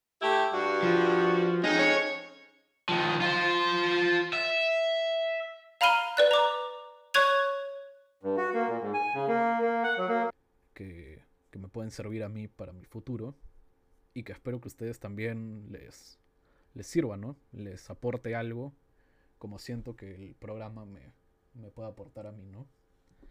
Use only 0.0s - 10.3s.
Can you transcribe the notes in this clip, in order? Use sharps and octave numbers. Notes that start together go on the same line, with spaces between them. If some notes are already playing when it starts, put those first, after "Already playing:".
A3 E4 G4
G2 F#4
F3
F2 G#3 C#4 D#4
C#5
D#3 F3
F4 C5
E5
F5 A#5 B5 F6 D#7 G7
B4 D5 F#6
A#5 D6
C#5 C#6 F#6 G#6 F7
G2
F#4
A#3
A#2
G#2
G#5
C#3
A#3
A#3
F#5
F#3
A#3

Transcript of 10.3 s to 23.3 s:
que, que me pueden servir a mí para mi futuro y que espero que ustedes también les, les sirva, ¿no? Les aporte algo como siento que el programa me, me puede aportar a mí, ¿no?